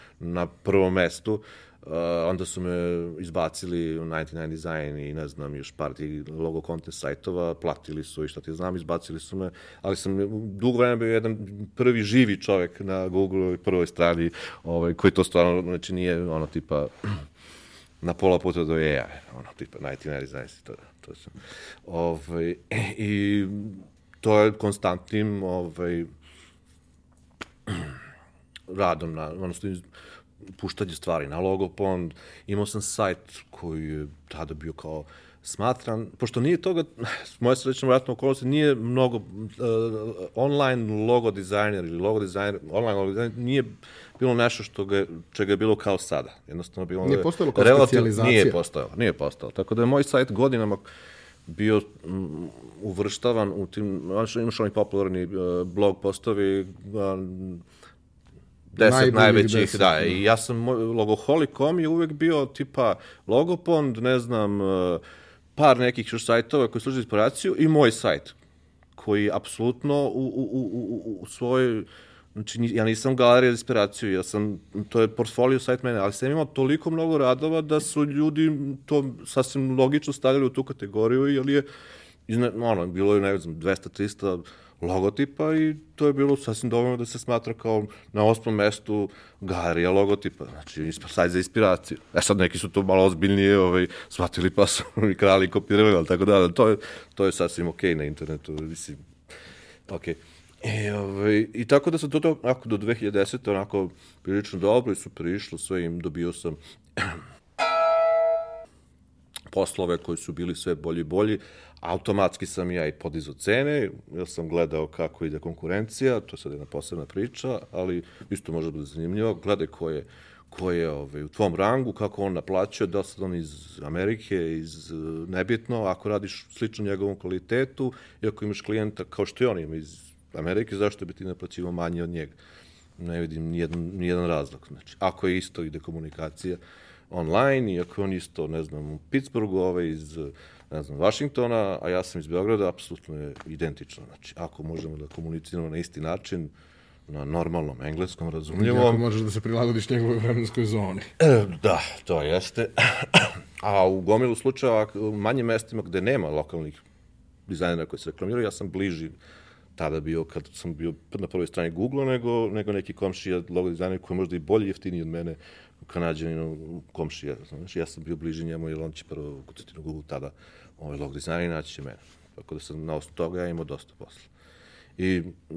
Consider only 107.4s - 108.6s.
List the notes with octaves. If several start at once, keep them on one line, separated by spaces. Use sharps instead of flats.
A#4 E5 F5 G#5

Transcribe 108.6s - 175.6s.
poslove koji su bili sve bolji i bolji, automatski sam ja i podizao cene, ja sam gledao kako ide konkurencija, to je sad jedna posebna priča, ali isto može da biti zanimljivo, gledaj ko je, ko je ovaj, u tvom rangu, kako on naplaćuje, da sad on iz Amerike, iz nebitno, ako radiš slično njegovom kvalitetu i ako imaš klijenta kao što je on ima iz Amerike, zašto bi ti naplaćivo manje od njega? Ne vidim nijedan, nijedan razlog. Znači, ako je isto ide komunikacija, online, iako on isto, ne znam, u Pittsburghu, ovaj iz, ne znam, Vašingtona, a ja sam iz Beograda, apsolutno je identično. Znači, ako možemo da komuniciramo na isti način, na normalnom engleskom, razumljivom. Ako možeš da se prilagodiš njegovoj vremenskoj zoni. E, da, to jeste. A u gomilu slučajeva, u manjim mestima gde nema lokalnih dizajnera koji se reklamiraju, ja sam bliži tada bio, kad sam bio na prvoj strani Google, nego, nego neki komšija logo dizajner koji je možda i bolji jeftiniji od mene, kanadjaninu komšija, znaš, ja sam bio bliži njemu jer on će prvo kucati na Google tada ovaj log dizajner i naći će mene. Tako da sam na osnovu toga ja imao dosta posla. I